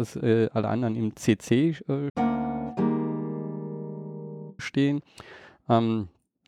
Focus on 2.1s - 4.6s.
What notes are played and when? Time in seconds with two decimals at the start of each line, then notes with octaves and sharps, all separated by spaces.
2.16 D2 A#3 C#4 D4 F#5
2.77 D#3 G3 G#3 A#3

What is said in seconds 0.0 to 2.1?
es äh, alle anderen im CC äh,